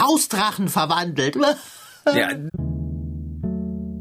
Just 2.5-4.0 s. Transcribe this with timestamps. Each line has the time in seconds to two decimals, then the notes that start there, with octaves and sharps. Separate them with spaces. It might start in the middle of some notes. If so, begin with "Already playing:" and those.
2.54 F#3
2.58 D#2 C#3 E3 G#3
3.43 F#3 A3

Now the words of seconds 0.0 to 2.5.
Hausdrachen verwandelt. Ja,